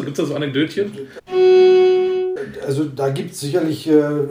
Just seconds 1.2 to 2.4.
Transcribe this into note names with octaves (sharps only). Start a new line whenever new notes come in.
F#4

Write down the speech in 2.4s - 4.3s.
Also da gibt es sicherlich äh,